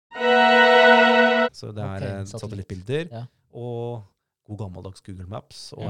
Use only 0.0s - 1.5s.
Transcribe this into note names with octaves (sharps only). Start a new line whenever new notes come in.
A#3 B4 E5 F#5 A#5